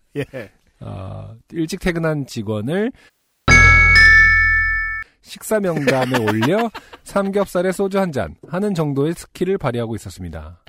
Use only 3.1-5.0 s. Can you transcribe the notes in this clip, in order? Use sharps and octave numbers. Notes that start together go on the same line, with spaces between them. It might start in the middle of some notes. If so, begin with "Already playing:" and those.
E1 E6 G#6 C#7
A6